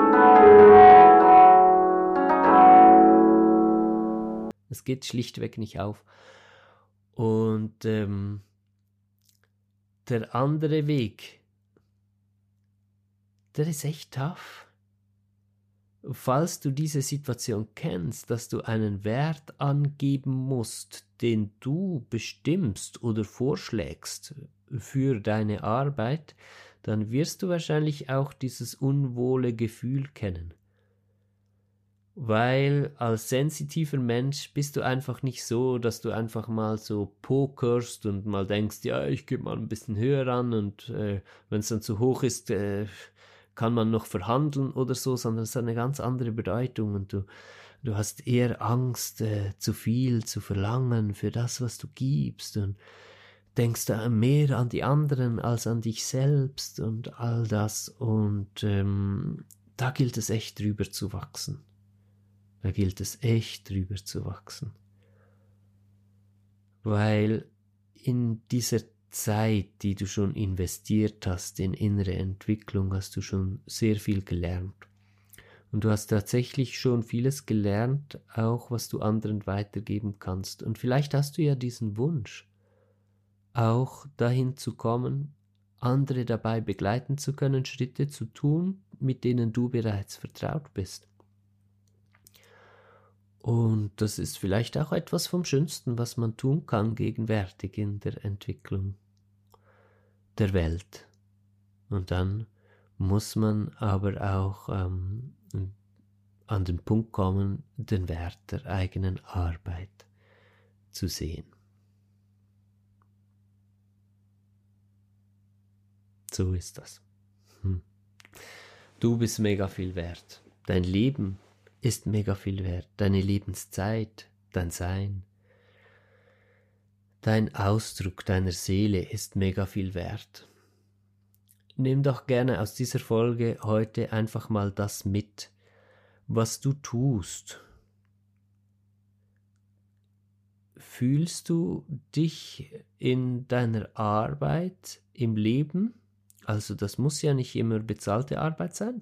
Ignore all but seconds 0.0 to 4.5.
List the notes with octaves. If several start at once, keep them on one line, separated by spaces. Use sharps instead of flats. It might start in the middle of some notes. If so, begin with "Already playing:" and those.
Already playing: G#2 E3 A3 C#4 A4 C#5
B3 B4
G#3 G#4
F#3 F#4
E3 E4
F#3 F#4
C#4
D#4
A2 E3 F#3 E4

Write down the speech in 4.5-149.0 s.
Es geht schlichtweg nicht auf. Und ähm, der andere Weg, der ist echt tough. Falls du diese Situation kennst, dass du einen Wert angeben musst, den du bestimmst oder vorschlägst für deine Arbeit, dann wirst du wahrscheinlich auch dieses unwohle Gefühl kennen weil als sensitiver Mensch bist du einfach nicht so, dass du einfach mal so pokerst und mal denkst, ja, ich gebe mal ein bisschen höher an und äh, wenn es dann zu hoch ist, äh, kann man noch verhandeln oder so, sondern es hat eine ganz andere Bedeutung und du, du hast eher Angst, äh, zu viel zu verlangen für das, was du gibst und denkst da mehr an die anderen als an dich selbst und all das und ähm, da gilt es echt drüber zu wachsen. Da gilt es echt drüber zu wachsen. Weil in dieser Zeit, die du schon investiert hast in innere Entwicklung, hast du schon sehr viel gelernt. Und du hast tatsächlich schon vieles gelernt, auch was du anderen weitergeben kannst. Und vielleicht hast du ja diesen Wunsch, auch dahin zu kommen, andere dabei begleiten zu können, Schritte zu tun, mit denen du bereits vertraut bist. Und das ist vielleicht auch etwas vom Schönsten, was man tun kann gegenwärtig in der Entwicklung der Welt. Und dann muss man aber auch ähm, an den Punkt kommen, den Wert der eigenen Arbeit zu sehen. So ist das. Hm. Du bist mega viel wert. Dein Leben ist mega viel wert. Deine Lebenszeit, dein Sein, dein Ausdruck deiner Seele ist mega viel wert. Nimm doch gerne aus dieser Folge heute einfach mal das mit, was du tust, fühlst du dich in deiner Arbeit im Leben? Also das muss ja nicht immer bezahlte Arbeit sein.